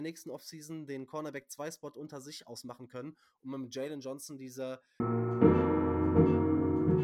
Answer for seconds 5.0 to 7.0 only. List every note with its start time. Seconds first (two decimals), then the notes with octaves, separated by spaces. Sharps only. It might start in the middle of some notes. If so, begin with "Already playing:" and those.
Already playing: A#1 A#2 F#3 A#3
5.40 F1 F2 D#3 F#3 A#3
6.14 F#1 F#2 D#3 F#3 A#3
6.87 D3 F#3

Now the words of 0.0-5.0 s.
nächsten Offseason den Cornerback 2-Spot unter sich ausmachen können und man mit Jalen Johnson diese,